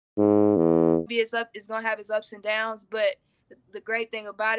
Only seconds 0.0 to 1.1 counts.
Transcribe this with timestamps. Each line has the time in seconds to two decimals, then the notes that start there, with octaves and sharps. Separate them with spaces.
0.18 G#2
0.57 E2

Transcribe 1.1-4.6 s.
be its up. It's gonna have its ups and downs. But the, great thing about